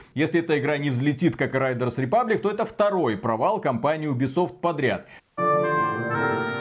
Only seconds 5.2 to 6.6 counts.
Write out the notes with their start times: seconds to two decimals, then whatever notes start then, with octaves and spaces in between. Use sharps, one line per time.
5.38 D3 F3 D5
5.57 D3 F3
5.63 C5
5.76 A2
5.95 A#2
6.10 A4
6.14 A2 C3 A#4